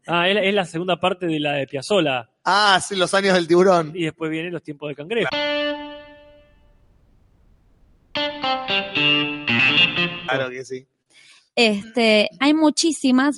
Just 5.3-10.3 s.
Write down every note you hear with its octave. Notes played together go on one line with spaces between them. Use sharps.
D4
D4
C4
G3
D3
A#2
C3
D3
F3
F3